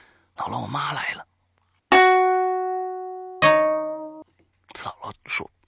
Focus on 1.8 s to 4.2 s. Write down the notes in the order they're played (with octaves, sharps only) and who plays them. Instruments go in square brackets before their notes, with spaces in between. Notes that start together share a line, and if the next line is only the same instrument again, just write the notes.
[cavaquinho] F#4
[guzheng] D#4 C#5 D#5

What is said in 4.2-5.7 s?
他姥姥说